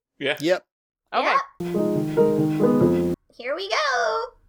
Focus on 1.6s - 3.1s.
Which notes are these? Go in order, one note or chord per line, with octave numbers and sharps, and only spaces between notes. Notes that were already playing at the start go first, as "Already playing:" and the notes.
Already playing: F3
G#3 D#4
D#3
G#3 D#4 A#4
D#3
G#3 B3
F2